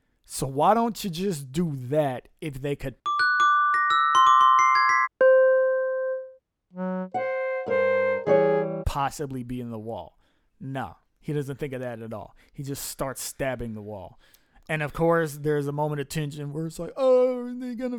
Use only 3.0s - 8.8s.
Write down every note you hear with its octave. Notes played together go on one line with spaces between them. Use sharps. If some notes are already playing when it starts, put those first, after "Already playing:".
D6
F#6
D6
A#6
E6
C6
D6
C6
C7
G#6
B6
C5
F#3
C5 F#5
G2 A#4 C5
E3 G3 G#4 C#5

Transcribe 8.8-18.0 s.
possibly be in the wall? No, he doesn't think of that at all. He just starts stabbing the wall. And of course, there's a moment of tension where it's like, oh, they're they going to